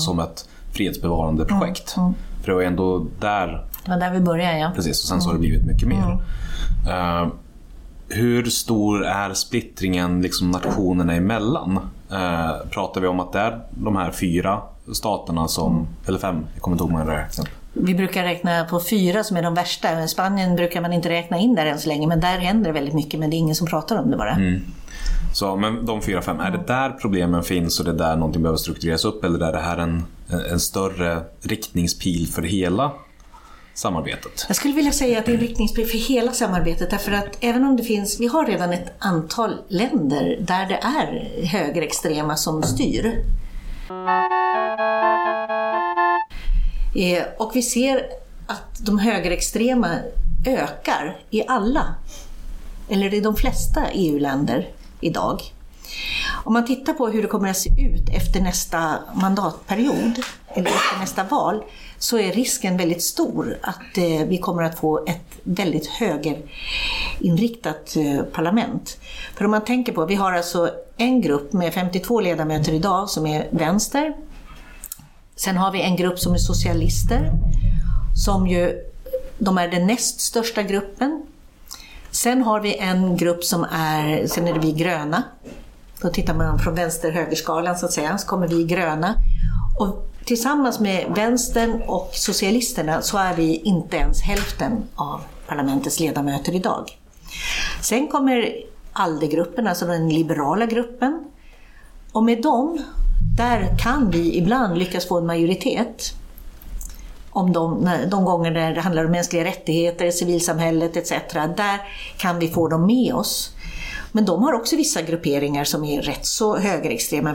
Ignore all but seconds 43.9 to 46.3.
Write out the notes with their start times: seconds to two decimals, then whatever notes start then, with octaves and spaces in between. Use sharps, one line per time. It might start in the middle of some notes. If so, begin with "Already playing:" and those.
Already playing: F#3
44.06 F#4 A5
44.30 F#4 A5
44.54 A3 G#5
44.78 A3 G#5
45.02 F4 A5
45.25 A3 G#5
45.49 A3 G#5
45.72 F4 A5
45.96 F4 A5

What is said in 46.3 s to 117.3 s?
Eh, och vi ser att de högerextrema ökar i alla, eller i de flesta EU-länder idag. Om man tittar på hur det kommer att se ut efter nästa mandatperiod, eller efter nästa val, så är risken väldigt stor att eh, vi kommer att få ett väldigt högerinriktat eh, parlament. För om man tänker på, vi har alltså en grupp med 52 ledamöter idag som är vänster. Sen har vi en grupp som är socialister, som ju, de är den näst största gruppen. Sen har vi en grupp som är, sen är det vi gröna, då tittar man från vänster-högerskalan så att säga, så kommer vi gröna. Och tillsammans med vänstern och socialisterna så är vi inte ens hälften av parlamentets ledamöter idag. Sen kommer ALDE-gruppen, alltså den liberala gruppen. Och med dem, där kan vi ibland lyckas få en majoritet. Om de, de gånger där det handlar om mänskliga rättigheter, civilsamhället etc. Där kan vi få dem med oss. Men de har också vissa grupperingar som är rätt så högerextrema.